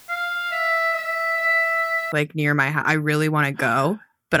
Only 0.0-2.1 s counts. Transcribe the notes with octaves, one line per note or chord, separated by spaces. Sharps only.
F5
E5
E5
E5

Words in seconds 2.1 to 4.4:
like near my house. I really want to go, but